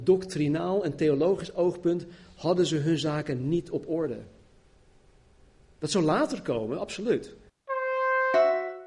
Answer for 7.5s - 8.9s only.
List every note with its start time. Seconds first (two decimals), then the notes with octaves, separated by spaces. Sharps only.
7.70 C5
8.34 F#4 E5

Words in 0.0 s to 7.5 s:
doctrinaal en theologisch oogpunt, hadden ze hun zaken niet op orde. Dat zou later komen, absoluut.